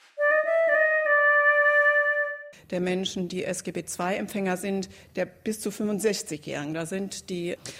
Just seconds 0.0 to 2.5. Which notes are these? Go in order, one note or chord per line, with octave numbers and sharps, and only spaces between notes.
D5
D#5
E5
D5
D#5
D5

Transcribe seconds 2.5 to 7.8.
der Menschen, die SGB-II-Empfänger sind, der bis zu 65-Jährigen. Da sind die